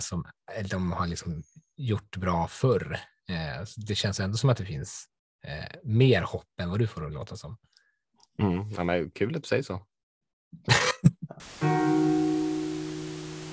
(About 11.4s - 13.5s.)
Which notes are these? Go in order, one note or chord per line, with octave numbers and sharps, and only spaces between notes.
D#3 F#4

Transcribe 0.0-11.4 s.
som de har liksom gjort bra förr. Eh, det känns ändå som att det finns eh, mer hopp än vad du får det att låta som. Mm, ja, men kul att du säger så.